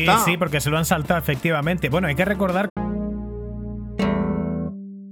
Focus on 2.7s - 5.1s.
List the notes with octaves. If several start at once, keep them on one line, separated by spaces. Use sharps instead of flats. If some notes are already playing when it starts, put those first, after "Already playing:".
A#1 G#3
E2 G3 A3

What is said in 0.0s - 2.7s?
está? Sí, porque se lo han saltado efectivamente. Bueno, hay que recordar